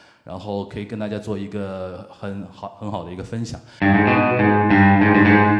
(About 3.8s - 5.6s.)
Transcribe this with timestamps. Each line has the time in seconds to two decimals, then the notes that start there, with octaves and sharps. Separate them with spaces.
3.82 G2
3.94 G#2
4.07 B2
4.39 G#2
4.70 G2
5.01 G#2
5.15 G2
5.25 G#2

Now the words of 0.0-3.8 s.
然后可以跟大家做一个很好很好的一个分享。